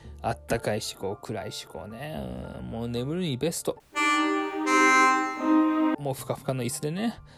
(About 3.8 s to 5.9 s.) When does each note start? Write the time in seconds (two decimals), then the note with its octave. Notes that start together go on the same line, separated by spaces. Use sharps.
3.96 D4 D#4 G4
4.67 C4
5.37 C4 D#4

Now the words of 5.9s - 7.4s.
もうふかふかの椅子でね。